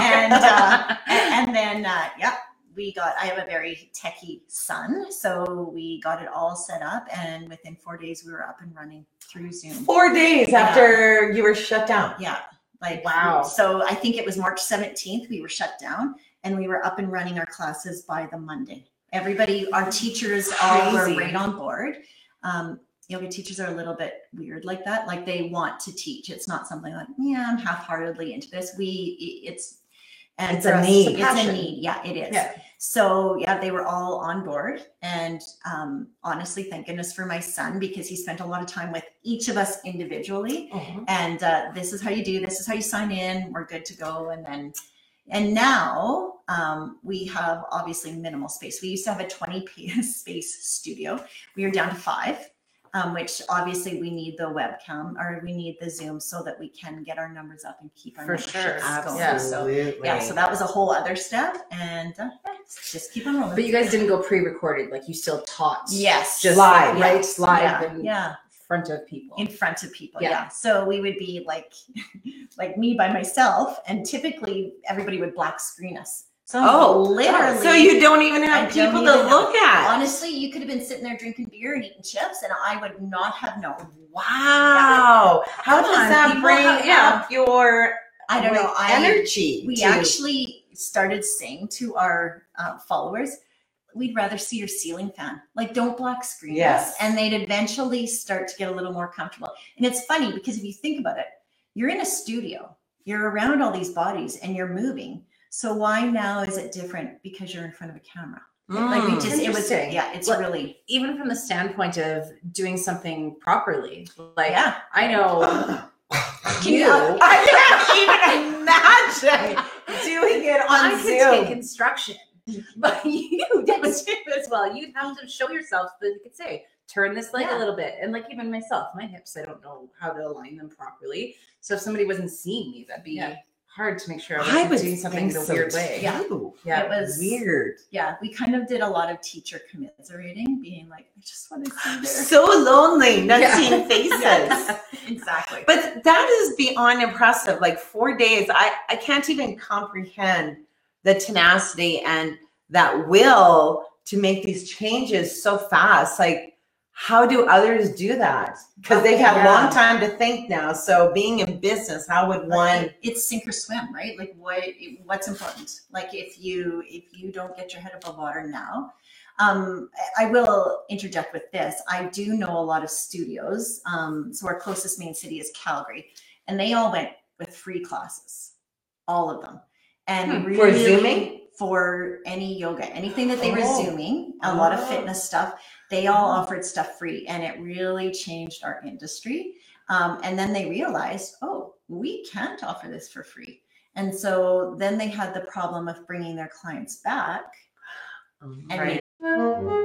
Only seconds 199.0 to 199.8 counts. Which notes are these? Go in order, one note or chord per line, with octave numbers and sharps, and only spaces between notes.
E4
A#3
G2
G#4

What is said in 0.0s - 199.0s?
and uh, and, and then uh, yep we got i have a very techie son so we got it all set up and within four days we were up and running through zoom Four days Yeah. after you were shut down. yeah like Wow. so i think it was march 17th we were shut down and we were up and running our classes by the monday everybody our teachers all were right on board um, yoga teachers are a little bit weird like that like they want to teach it's not something like yeah i'm half-heartedly into this we it's and It's a us, need. it's Passion. a need yeah it is Yeah. So yeah they were all on board and um, honestly thank goodness for my son because he spent a lot of time with each of us individually and uh, this is how you do this is how you sign in we're good to go and then and now um, we have obviously minimal space. We used to have a 20 space studio. We are down to five, um, which obviously we need the webcam or we need the Zoom so that we can get our numbers up and keep our For memberships sure. going. Absolutely. So yeah, so that was a whole other step, and uh, yeah, just keep on rolling. But you guys didn't go pre-recorded, like you still taught. yes, Just Live. like, right? Live yeah, in yeah. front of people. in front of people Yeah. yeah. so we would be like like me by myself and typically everybody would black screen us so Oh, literally So you don't even I have don't people even to have- look at. honestly you could have been sitting there drinking beer and eating chips and i would not have known Wow. How Come does on, that people bring have- up your i don't know like, I, energy? we to- actually started saying to our uh, followers we'd rather see your ceiling fan like don't block screen Yes. and they'd eventually start to get a little more comfortable and it's funny because if you think about it you're in a studio you're around all these bodies and you're moving so why now is it different because you're in front of a camera like we Mm. just it was Interesting. yeah it's Well, really Even from the standpoint of doing something properly. Like yeah I know you. I can't even imagine doing it on I could take Zoom. instruction, but you demonstrate as well. You'd have to show yourself that you could say, turn this leg Yeah. a little bit. And like even myself, my hips, I don't know how to align them properly. So if somebody wasn't seeing me, that'd be Yeah. Hard to make sure I I wasn't doing something in a so weird way. Yeah. too. Yeah. it was Weird. yeah we kind of did a lot of teacher commiserating being like i just want to see their So lonely, not Yeah. seeing faces. exactly But that is beyond impressive. Like four days, I, I can't even comprehend the tenacity and that will to make these changes so fast. Like, how do others do that? Because they've had a Yeah. long time to think now. So, being in business, how would one? it's sink or swim right like what what's important like if you if you don't get your head above water now um, I I will interject with this. I do know a lot of studios. Um, so our closest main city is Calgary, and they all went with free classes, all of them. And Hmm. For Zooming? for any yoga, anything that they were Oh. zooming, a lot of Oh. fitness stuff, they all offered stuff free, and it really changed our industry. Um, and then they realized, oh, we can't offer this for free. And so then they had the problem of bringing their clients back and Right.